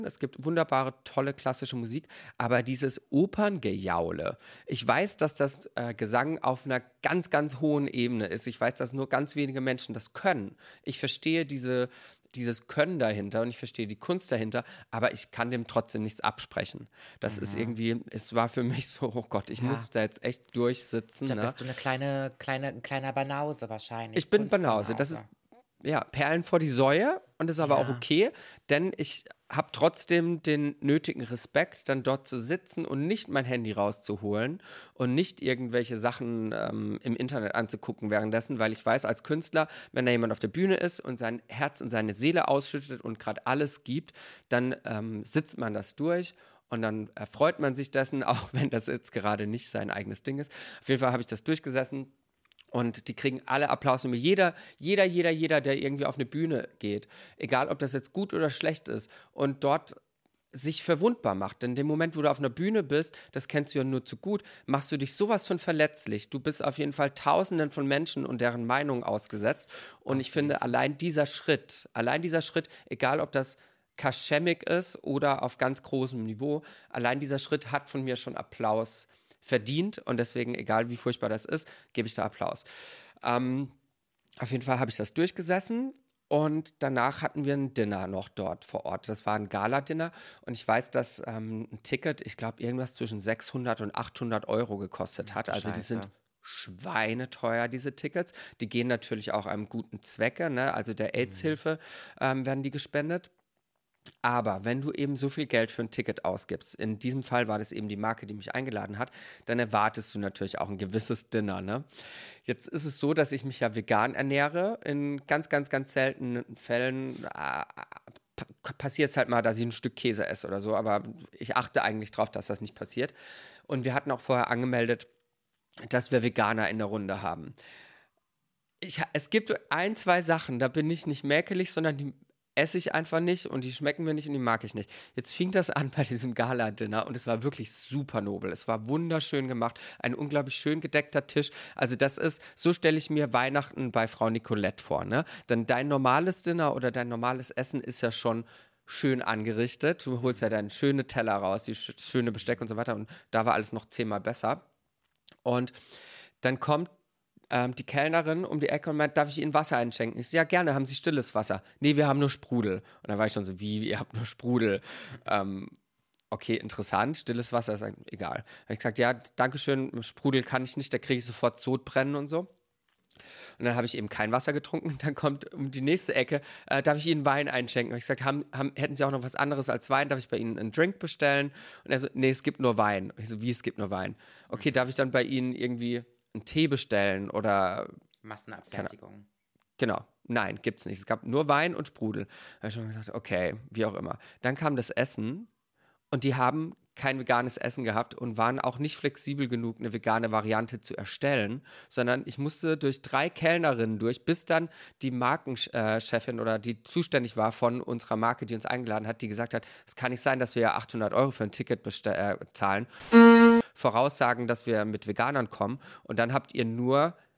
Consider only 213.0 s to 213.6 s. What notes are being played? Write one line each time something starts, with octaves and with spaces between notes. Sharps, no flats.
A#3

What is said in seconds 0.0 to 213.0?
Es gibt wunderbare, tolle klassische Musik, aber dieses Operngejaule, ich weiß, dass das äh, Gesang auf einer ganz, ganz hohen Ebene ist. Ich weiß, dass nur ganz wenige Menschen das können. Ich verstehe diese dieses Können dahinter und ich verstehe die Kunst dahinter, aber ich kann dem trotzdem nichts absprechen. Das ist irgendwie, es war für mich so, oh Gott, ich muss da jetzt echt durchsitzen. Da ne? bist du eine kleine, kleine, ein kleiner Banause wahrscheinlich. Ich bin Banause. Das ist ja Perlen vor die Säue und das ist aber Ja. auch okay, denn ich habe trotzdem den nötigen Respekt, dann dort zu sitzen und nicht mein Handy rauszuholen und nicht irgendwelche Sachen ähm, im Internet anzugucken währenddessen, weil ich weiß, als Künstler, wenn da jemand auf der Bühne ist und sein Herz und seine Seele ausschüttet und gerade alles gibt, dann ähm, sitzt man das durch und dann erfreut man sich dessen, auch wenn das jetzt gerade nicht sein eigenes Ding ist. Auf jeden Fall habe ich das durchgesessen. Und die kriegen alle Applaus. Und jeder, jeder, jeder, jeder, der irgendwie auf eine Bühne geht, egal ob das jetzt gut oder schlecht ist, und dort sich verwundbar macht. Denn in dem Moment, wo du auf einer Bühne bist, das kennst du ja nur zu gut, machst du dich sowas von verletzlich. Du bist auf jeden Fall Tausenden von Menschen und deren Meinungen ausgesetzt. Und ich finde, allein dieser Schritt, allein dieser Schritt, egal ob das kaschemmig ist oder auf ganz großem Niveau, allein dieser Schritt hat von mir schon Applaus verdient. Und deswegen, egal wie furchtbar das ist, gebe ich da Applaus. Ähm, auf jeden Fall habe ich das durchgesessen und danach hatten wir ein Dinner noch dort vor Ort. Das war ein Gala-Dinner und ich weiß, dass ähm, ein Ticket, ich glaube, irgendwas zwischen 600 und 800 Euro gekostet hat. Also die Scheiße. sind schweineteuer, diese Tickets. Die gehen natürlich auch einem guten Zwecke, ne? also der AIDS-Hilfe ähm, werden die gespendet. Aber wenn du eben so viel Geld für ein Ticket ausgibst, in diesem Fall war das eben die Marke, die mich eingeladen hat, dann erwartest du natürlich auch ein gewisses Dinner. Ne? Jetzt ist es so, dass ich mich ja vegan ernähre. In ganz, ganz, ganz seltenen Fällen äh, passiert es halt mal, dass ich ein Stück Käse esse oder so. Aber ich achte eigentlich drauf, dass das nicht passiert. Und wir hatten auch vorher angemeldet, dass wir Veganer in der Runde haben. Ich, es gibt ein, zwei Sachen, da bin ich nicht mäkelig, sondern die esse ich einfach nicht und die schmecken mir nicht und die mag ich nicht. Jetzt fing das an bei diesem Gala-Dinner und es war wirklich super nobel. Es war wunderschön gemacht, ein unglaublich schön gedeckter Tisch. Also das ist, so stelle ich mir Weihnachten bei Frau Nicolette vor. Ne? Denn dein normales Dinner oder dein normales Essen ist ja schon schön angerichtet. Du holst ja deinen schöne Teller raus, die sch schöne Besteck und so weiter und da war alles noch zehnmal besser. Und dann kommt ähm, die Kellnerin um die Ecke und meint, darf ich Ihnen Wasser einschenken? Ich so, ja, gerne, haben Sie stilles Wasser? Nee, wir haben nur Sprudel. Und dann war ich schon so, wie, ihr habt nur Sprudel? Ähm, okay, interessant, stilles Wasser ist egal. Habe ich gesagt, ja, Dankeschön, Sprudel kann ich nicht, da kriege ich sofort Sodbrennen und so. Und dann habe ich eben kein Wasser getrunken. Dann kommt um die nächste Ecke, äh, darf ich Ihnen Wein einschenken? Und ich gesagt, haben, haben, hätten Sie auch noch was anderes als Wein? Darf ich bei Ihnen einen Drink bestellen? Und er so, nee, es gibt nur Wein. Und ich so, wie, es gibt nur Wein? Okay, darf ich dann bei Ihnen irgendwie einen Tee bestellen oder Massenabfertigung. Genau. Nein, gibt's nicht. Es gab nur Wein und Sprudel. Da habe ich schon gesagt, okay, wie auch immer. Dann kam das Essen und die haben kein veganes Essen gehabt und waren auch nicht flexibel genug, eine vegane Variante zu erstellen, sondern ich musste durch drei Kellnerinnen durch, bis dann die Markenchefin oder die zuständig war von unserer Marke, die uns eingeladen hat, die gesagt hat, es kann nicht sein, dass wir ja 800 Euro für ein Ticket äh, zahlen,